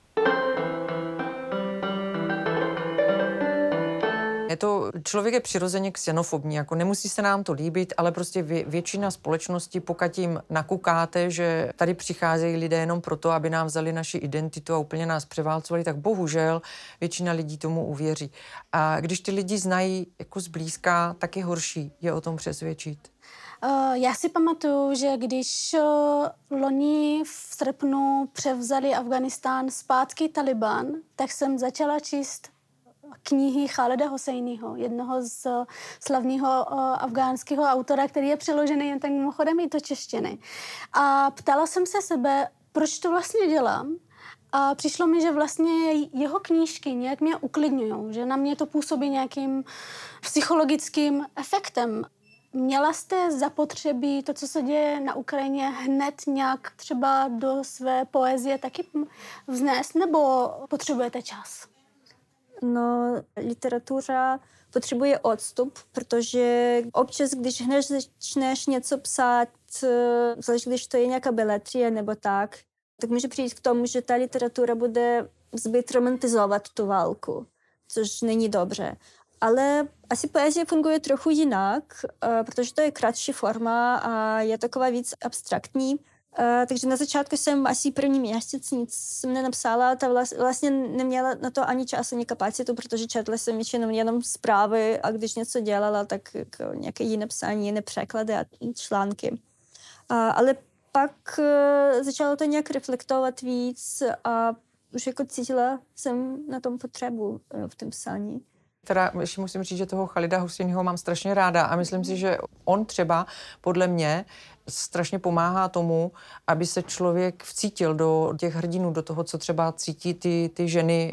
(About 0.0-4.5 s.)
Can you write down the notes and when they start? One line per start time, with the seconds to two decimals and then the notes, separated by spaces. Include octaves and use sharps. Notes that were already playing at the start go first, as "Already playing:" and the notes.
0.17 A4
0.25 C4 C5
0.57 E3
0.88 E3
1.19 C4
1.52 G3
1.83 G3
2.14 E3
2.29 G4
2.46 E3 A4
2.57 A4
2.61 C5
2.77 E3
2.98 D5
3.08 G3
3.19 C5
3.41 D4
3.72 E3
4.03 A3 A4